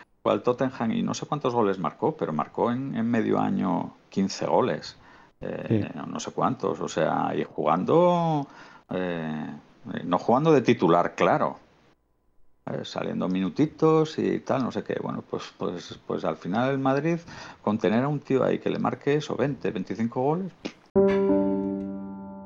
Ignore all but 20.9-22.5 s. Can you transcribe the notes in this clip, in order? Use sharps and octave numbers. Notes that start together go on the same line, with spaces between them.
G3
D4